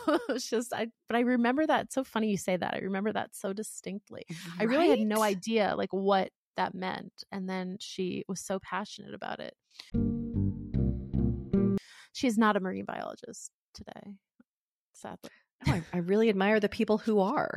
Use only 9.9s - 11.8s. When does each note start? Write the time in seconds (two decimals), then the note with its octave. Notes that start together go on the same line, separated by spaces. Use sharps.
9.94 G1 G2 A#3
10.34 G1 G2
10.74 C2 A#2
11.14 C2 A#2
11.53 A#2 G3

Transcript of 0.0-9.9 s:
it's just I but I remember that it's so funny you say that. I remember that so distinctly. I really had no idea like what that meant and then she was so passionate about it.